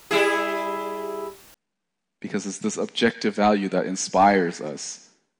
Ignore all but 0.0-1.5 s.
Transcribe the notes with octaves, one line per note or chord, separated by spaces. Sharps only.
G3 E4 G#4